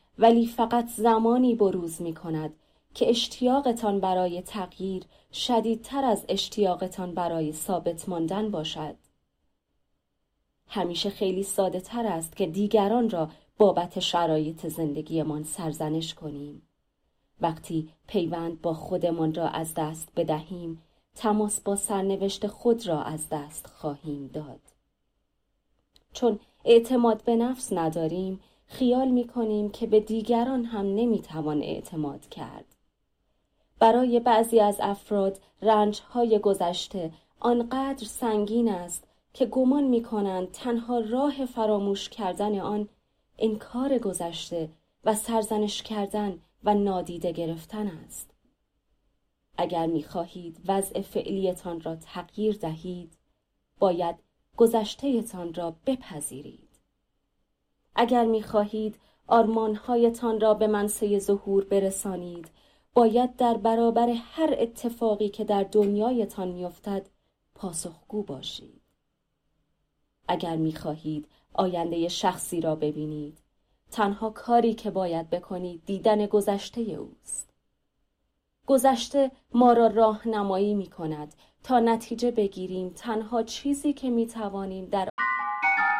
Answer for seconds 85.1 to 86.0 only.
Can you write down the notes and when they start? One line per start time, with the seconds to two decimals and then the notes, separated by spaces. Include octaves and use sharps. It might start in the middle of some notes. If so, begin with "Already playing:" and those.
85.18 C6 D6 F#6 A#6 B6
85.39 G#5
85.62 G5 A#5 F#6 C#7 D#7
85.77 G5 G#5 D#6 F6 A6